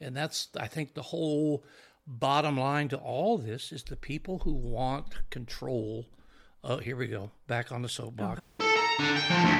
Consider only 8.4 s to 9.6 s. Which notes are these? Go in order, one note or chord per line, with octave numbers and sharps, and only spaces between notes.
A4
A#5
D3
G5
F3
D2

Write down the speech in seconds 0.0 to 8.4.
and that's I think the whole bottom line to all this is the people who want control. Oh, here we go, back on the soapbox.